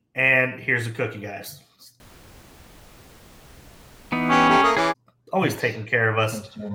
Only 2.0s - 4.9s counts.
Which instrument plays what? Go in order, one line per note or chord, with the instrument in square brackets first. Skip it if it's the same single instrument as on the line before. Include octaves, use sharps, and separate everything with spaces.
[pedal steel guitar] E3 B3 D#4
[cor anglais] C#4 [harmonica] G4 B4
[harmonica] G3 A3 G4
A3 A#3 D#6
[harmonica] E3 C#4 [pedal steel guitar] G#4 D6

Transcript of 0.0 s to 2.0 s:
And here's a cookie, guys.